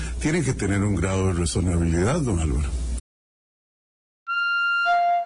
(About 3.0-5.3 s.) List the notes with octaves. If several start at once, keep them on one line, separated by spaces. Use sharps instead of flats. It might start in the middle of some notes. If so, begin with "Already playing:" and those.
F6
F5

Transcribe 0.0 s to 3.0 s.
tienen que tener un grado de razonabilidad, don Álvaro.